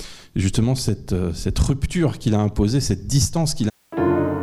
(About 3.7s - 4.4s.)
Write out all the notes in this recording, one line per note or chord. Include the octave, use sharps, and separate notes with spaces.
E4
F#1 F#2 D3 F#3 F4
D4
D#4